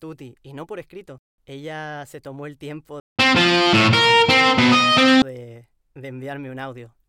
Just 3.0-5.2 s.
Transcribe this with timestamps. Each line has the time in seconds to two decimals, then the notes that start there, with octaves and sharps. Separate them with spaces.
3.19 C4
3.36 F3
3.73 A2
3.93 A#4
4.29 C4
4.58 B2
4.72 D#5
4.97 C4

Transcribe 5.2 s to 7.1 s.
de, de enviarme un audio